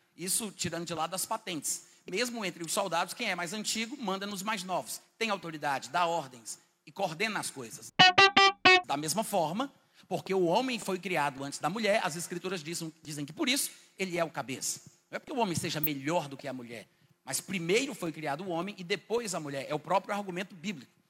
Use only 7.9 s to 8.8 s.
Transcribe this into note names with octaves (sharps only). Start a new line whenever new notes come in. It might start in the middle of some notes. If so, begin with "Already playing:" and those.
F#4
G4
G4
F#4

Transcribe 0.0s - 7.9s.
Isso tirando de lado as patentes. Mesmo entre os soldados, quem é mais antigo manda nos mais novos. Tem autoridade, dá ordens e coordena as coisas.